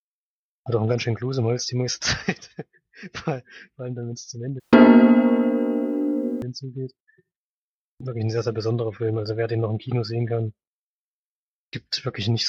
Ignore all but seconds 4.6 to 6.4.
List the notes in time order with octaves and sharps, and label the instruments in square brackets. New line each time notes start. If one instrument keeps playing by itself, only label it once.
[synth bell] A#3 B3 D4 F#4 A#4 C5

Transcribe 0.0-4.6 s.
Hat auch einen ganz schön Klus im Holz die meiste Zeit. vor vor allem dann, wenn es zum Ende